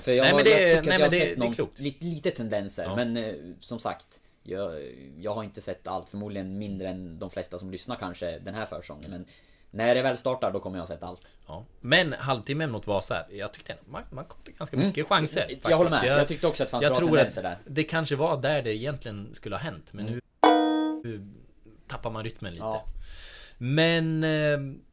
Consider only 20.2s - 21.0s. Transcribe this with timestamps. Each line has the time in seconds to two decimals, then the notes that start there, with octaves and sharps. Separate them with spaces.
20.44 A#3 D#4 B4 F#5